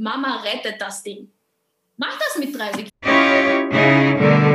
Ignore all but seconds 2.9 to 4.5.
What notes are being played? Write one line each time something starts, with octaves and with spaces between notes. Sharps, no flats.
C#4 E4 F4 G4 C#5 D#5
C#3 D#4 E4 G#4
B2 D3 G3 A3 A4 A#4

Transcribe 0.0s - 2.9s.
Mama rettet das Ding. Mach das mit 30.